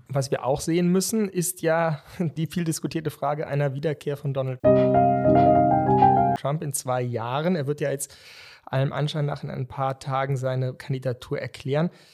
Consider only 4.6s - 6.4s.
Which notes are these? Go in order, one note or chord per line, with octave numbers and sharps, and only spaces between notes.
C3 G3 D#5
F5
C3 D#3 G3 D#5
F5
D#5
F5
G5
C3 G3 G#5
G5
F5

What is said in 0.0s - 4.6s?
Was wir auch sehen müssen, ist ja die viel diskutierte Frage einer Wiederkehr von Donald